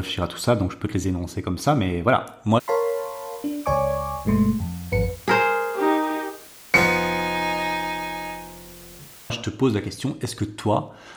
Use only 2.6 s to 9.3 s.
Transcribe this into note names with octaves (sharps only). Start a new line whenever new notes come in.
A#4 C#5 F5 A5 B5 C6
D4
C#2 C#5 D5 G#5 C#6 D6
G1 B2 G#3 A3 C6
F2
G#1 F2 B4 C#7
G#4 A#4 C5
D#4 G4
F1 F3 B3 D#4 G#5 C#7